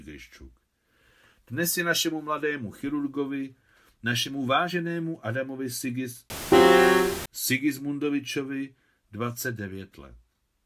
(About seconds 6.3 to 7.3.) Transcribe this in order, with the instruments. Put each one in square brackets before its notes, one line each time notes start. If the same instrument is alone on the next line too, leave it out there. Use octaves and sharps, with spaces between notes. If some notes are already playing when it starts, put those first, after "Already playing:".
[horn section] F#3 C4 [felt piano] F4 G4 G5